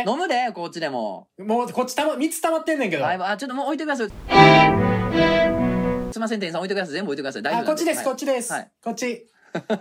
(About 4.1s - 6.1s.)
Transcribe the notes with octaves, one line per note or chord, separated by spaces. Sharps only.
D#3 A3 C4 E4 G4
A2 F#3 B3
D#3 G3 B3 E4
B2 F#3 B3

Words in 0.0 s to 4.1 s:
飲むで、こっちでも。るもうこっちたま、3つ溜まってんねんけど。あ、ちょっともう置いてください。